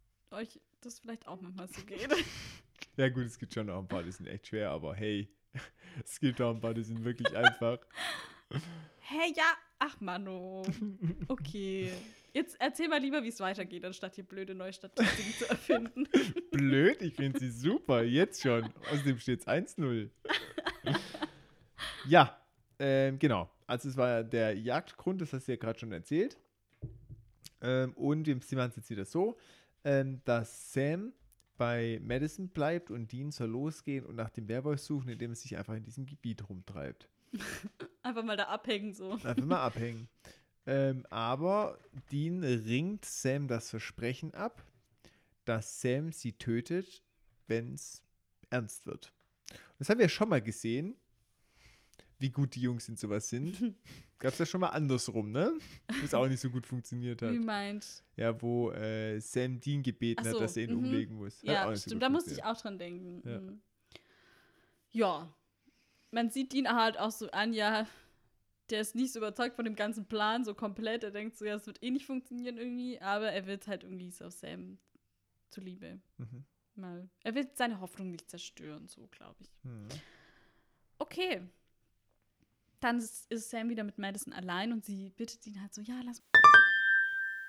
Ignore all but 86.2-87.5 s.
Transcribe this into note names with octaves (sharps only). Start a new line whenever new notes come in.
A6
D6
G6